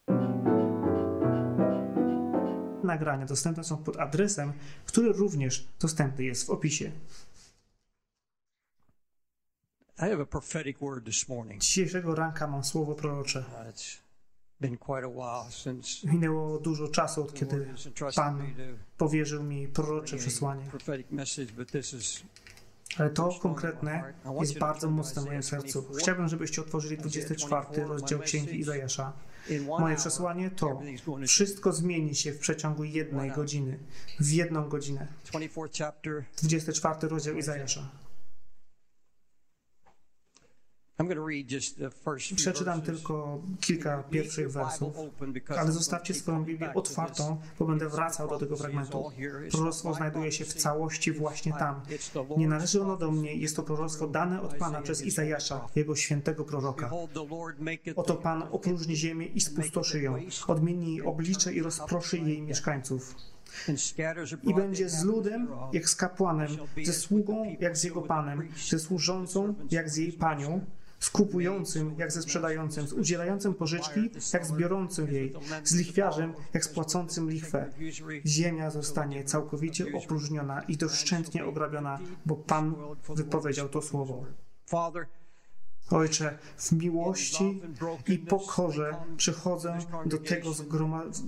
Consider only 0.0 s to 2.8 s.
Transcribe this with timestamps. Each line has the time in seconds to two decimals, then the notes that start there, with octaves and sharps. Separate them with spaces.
0.08 B2 G3 C4
0.46 A2 F#3 B3 E4 A4
0.83 F#2 E3 A3 E4 G4
1.21 B2 A3 E4 A4
1.58 G3 C4 E4 B4 D#5
1.95 G2 E3 B3 F#4 B4
2.33 F#3 A3 C4 D#4 A4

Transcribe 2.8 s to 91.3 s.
nagrania dostępne są pod adresem, który również dostępny jest w opisie. I have a prophetic word this morning. Dzisiejszego ranka mam słowo prorocze. Minęło dużo czasu, od kiedy Pan powierzył mi prorocze przesłanie. Ale to konkretne jest bardzo mocne w moim sercu. Chciałbym, żebyście otworzyli 24 rozdział Księgi Izajasza. Moje przesłanie to wszystko zmieni się w przeciągu jednej godziny. W jedną godzinę. 24th chapter. 24 rozdział Izajasza. I'm going to read just the first few Przeczytam tylko kilka pierwszych wersów, ale zostawcie swoją Biblię otwartą, bo będę wracał do tego fragmentu. Proroctwo znajduje się w całości właśnie tam. Nie należy ono do mnie, jest to proroctwo dane od Pana przez Izajasza, jego świętego proroka. Oto Pan opróżni ziemię i spustoszy ją, odmieni jej oblicze i rozproszy jej mieszkańców. I będzie z ludem jak z kapłanem, ze sługą jak z jego panem, ze służącą jak z jej panią, z kupującym jak ze sprzedającym, z udzielającym pożyczki jak z biorącym jej, z lichwiarzem jak z płacącym lichwę. Ziemia zostanie całkowicie opróżniona i doszczętnie ograbiona, bo Pan wypowiedział to słowo. Ojcze, w miłości i pokorze przychodzę do tego, zgroma-